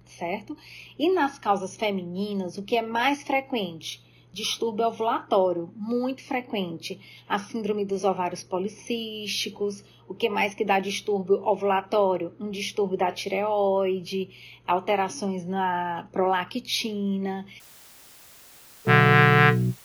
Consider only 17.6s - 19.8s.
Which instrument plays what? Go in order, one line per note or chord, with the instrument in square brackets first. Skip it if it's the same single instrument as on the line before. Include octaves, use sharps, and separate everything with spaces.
[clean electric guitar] B1 [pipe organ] D3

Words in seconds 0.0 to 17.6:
certo? E nas causas femininas, o que é mais frequente? Distúrbio ovulatório, muito frequente. A síndrome dos ovários policísticos, o que mais que dá distúrbio ovulatório? Um distúrbio da tireoide, alterações na prolactina.